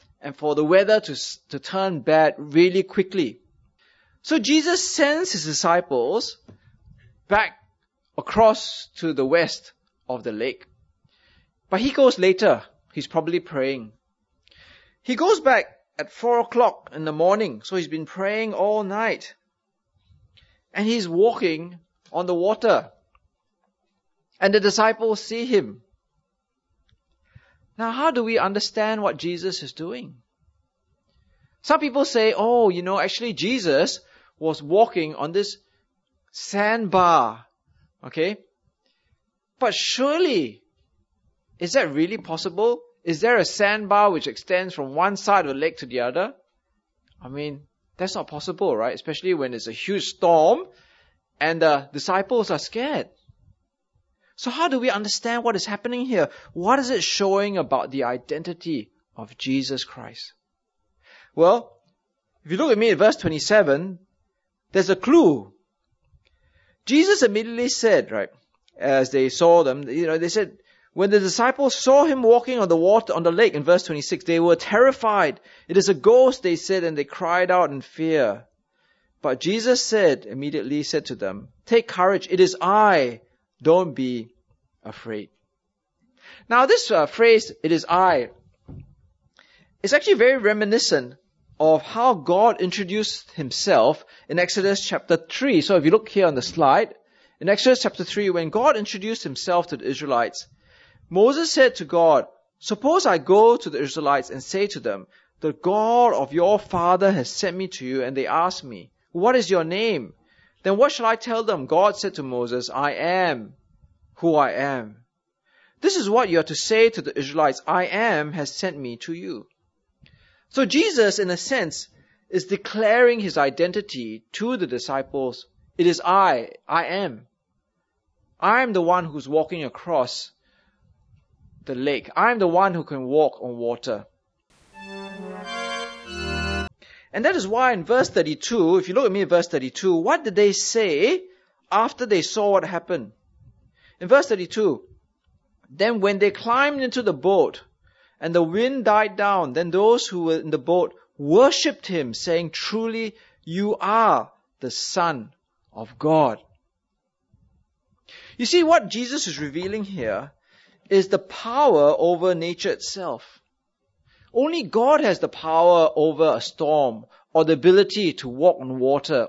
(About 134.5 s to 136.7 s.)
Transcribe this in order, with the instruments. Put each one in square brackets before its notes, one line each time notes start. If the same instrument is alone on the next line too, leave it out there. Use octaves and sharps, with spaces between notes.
[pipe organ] G3 A5
F#3 G#3
A#3 C#5 F5 C6 D6 G6
D#2 G3 F4 E6 F#6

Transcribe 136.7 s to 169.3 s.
And that is why in verse 32, if you look at me in verse 32, what did they say after they saw what happened? In verse 32, then when they climbed into the boat and the wind died down, then those who were in the boat worshipped him saying, truly you are the son of God. You see, what Jesus is revealing here is the power over nature itself. Only God has the power over a storm or the ability to walk on water.